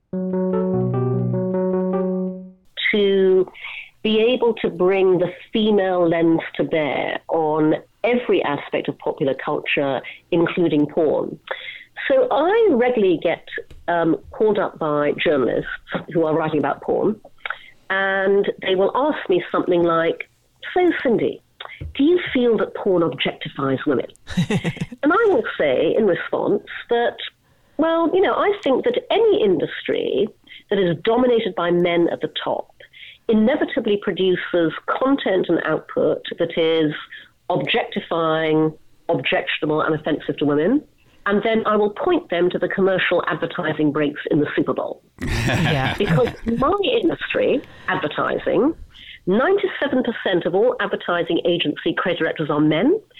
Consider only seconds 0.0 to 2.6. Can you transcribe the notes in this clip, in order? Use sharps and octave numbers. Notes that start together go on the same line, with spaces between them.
F#3
F#3
F#3 A4
B2 F#4
B2 G4
F#3
F#3
F#3
F#3 F#4
F#3 G4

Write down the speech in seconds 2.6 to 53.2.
to be able to bring the female lens to bear on every aspect of popular culture, including porn. So I regularly get um, called up by journalists who are writing about porn, and they will ask me something like, So, Cindy, do you feel that porn objectifies women? and I will say in response that, well, you know, I think that any industry that is dominated by men at the top inevitably produces content and output that is objectifying, objectionable, and offensive to women. And then I will point them to the commercial advertising breaks in the Super Bowl. Yeah. Because my industry, advertising, 97% of all advertising agency creative directors are men,